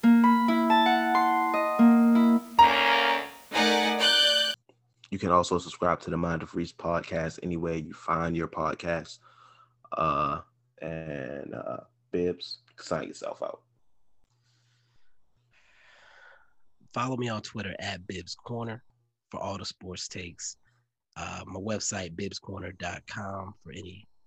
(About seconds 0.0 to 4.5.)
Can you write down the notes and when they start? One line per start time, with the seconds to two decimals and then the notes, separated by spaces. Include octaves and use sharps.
0.03 A#3
0.24 B5
0.48 E4
0.70 A5
0.86 F#5
1.15 C6
1.54 D#5
1.79 A#3
2.15 E4
2.59 D2 A#3 C#4 A#5
3.54 A3 D#4 A#4 D5 F#5 G#5
3.99 D5 F#6 G6